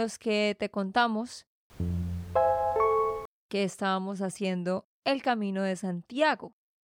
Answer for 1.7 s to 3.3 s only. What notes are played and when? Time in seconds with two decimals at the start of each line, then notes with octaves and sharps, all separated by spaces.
1.80 F2
2.36 C5 E5 G#5
2.76 A4 C#6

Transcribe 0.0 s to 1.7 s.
los que te contamos